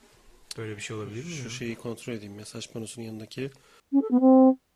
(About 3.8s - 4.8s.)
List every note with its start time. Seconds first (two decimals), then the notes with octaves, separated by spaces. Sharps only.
3.92 C#4
4.02 A4
4.11 B3
4.20 C4